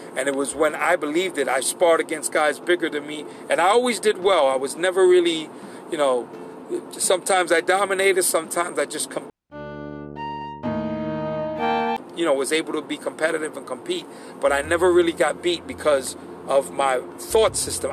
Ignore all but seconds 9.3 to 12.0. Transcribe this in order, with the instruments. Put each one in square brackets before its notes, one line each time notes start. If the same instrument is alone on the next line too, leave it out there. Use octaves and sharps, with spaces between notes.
[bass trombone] D2 [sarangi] D4
[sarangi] A#5
[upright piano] D#2 A2 [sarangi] D#4
[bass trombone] D#3
[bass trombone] A#3 [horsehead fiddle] G5 A5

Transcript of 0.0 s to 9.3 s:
And it was when I believed it. I sparred against guys bigger than me, and I always did well. I was never really, you know, sometimes I dominated, sometimes I just,